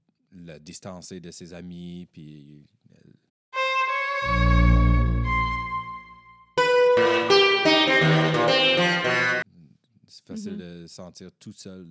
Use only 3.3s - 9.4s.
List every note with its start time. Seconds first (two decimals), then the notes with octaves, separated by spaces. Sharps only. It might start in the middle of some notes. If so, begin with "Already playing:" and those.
3.54 C5
3.90 C#5
4.26 A#1
5.25 C6
6.58 B4
6.97 A2
7.30 G4
7.65 D#4
7.87 C4
8.01 D#2
8.34 A#2
8.48 C4
8.77 F3
9.04 B2